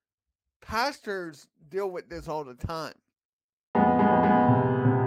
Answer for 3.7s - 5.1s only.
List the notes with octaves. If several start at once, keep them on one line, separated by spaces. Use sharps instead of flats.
F2 G#3 B3
G#3 B3
F2
G#3 B3
C3
C3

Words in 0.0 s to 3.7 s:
pastors deal with this all the time.